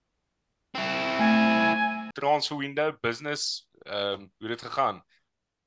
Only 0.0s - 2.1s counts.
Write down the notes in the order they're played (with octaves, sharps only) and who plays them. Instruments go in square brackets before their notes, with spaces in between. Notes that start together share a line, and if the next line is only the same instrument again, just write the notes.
[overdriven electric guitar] C4 E4
[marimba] A3 [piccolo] G#5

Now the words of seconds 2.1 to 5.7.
Transfer window, business, ehm um, hoe dit gegaan?